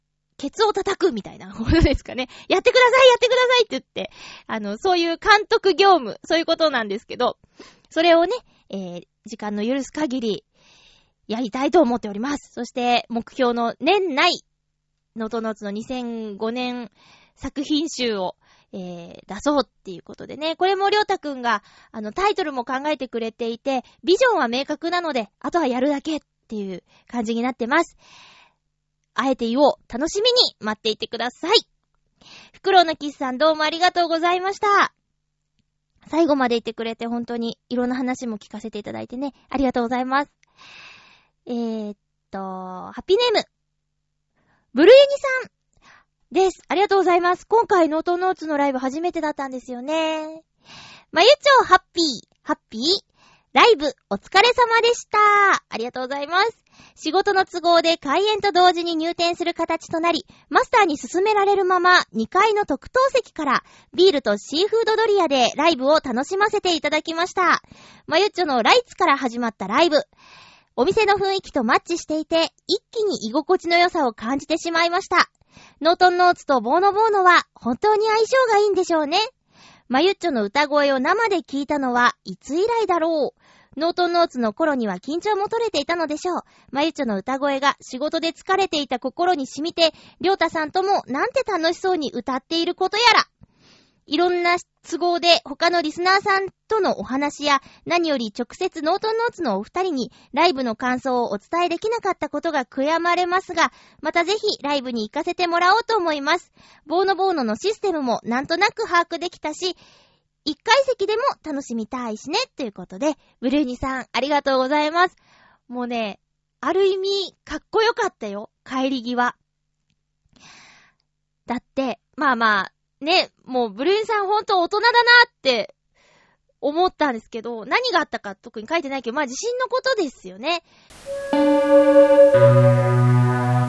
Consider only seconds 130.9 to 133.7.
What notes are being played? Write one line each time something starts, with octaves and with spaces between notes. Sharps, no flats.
C#5
D4
B2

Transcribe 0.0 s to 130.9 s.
ケツを叩くみたいな ことですかね。やってくださいやってくださいって言って、あの、そういう監督業務、そういうことなんですけど、それをね、えー、時間の許す限り、やりたいと思っております。そして、目標の年内、ノートノーツの2005年 作品集を、えー、出そうっていうことでね。これもりょうたくんが、あの、タイトルも考えてくれていて、ビジョンは明確なので、あとはやるだけっていう感じになってます。あえて言おう。楽しみに待っていてください。フクロウのキスさんどうもありがとうございました。最後までいてくれて本当にいろんな話も聞かせていただいてね、ありがとうございます。えー、っと、ハッピーネーム、ブルユニさんです。ありがとうございます。今回ノートノーツのライブ初めてだったんですよね。まゆちょハッピー、ハッピー、ライブお疲れ様でした。ありがとうございます。仕事の都合で開演と同時に入店する形となり、マスターに進められるまま2階の特等席から ビールとシーフードドリアでライブを楽しませていただきました。まゆっちょのライツから始まったライブ。お店の雰囲気とマッチしていて、一気に居心地の良さを感じてしまいました。ノートンノーツとボーノボーノは本当に相性がいいんでしょうね。まゆっちょの歌声を生で聞いたのはいつ以来だろう。ノートンノーツの頃には緊張も取れていたのでしょう。まゆちょの歌声が仕事で疲れていた心に染みて、りょうたさんともなんて楽しそうに歌っていることやら。いろんな都合で他のリスナーさんとのお話や何より直接ノートンノーツのお二人にライブの感想をお伝えできなかったことが悔やまれますが、またぜひライブに行かせてもらおうと思います。ボーノボーノのシステムもなんとなく把握できたし、一階席でも楽しみたいしね、ということで、ブルーニさんありがとうございます。もうね、ある意味、かっこよかったよ。帰り際。だって、まあまあ、ね、もうブルーンさんほんと大人だなって思ったんですけど、何があったか特に書いてないけど、まあ地震のことですよね。